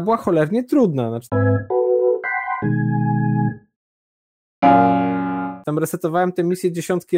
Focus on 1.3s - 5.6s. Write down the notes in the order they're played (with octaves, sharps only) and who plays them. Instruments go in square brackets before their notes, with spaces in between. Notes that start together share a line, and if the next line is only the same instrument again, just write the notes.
[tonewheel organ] G#2 C4 B4 E5 G#5
F#4 A4 B4
F#5 G5 B5 C6
B2 D#3 G#3 G#5
[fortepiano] F#2 A#2 F5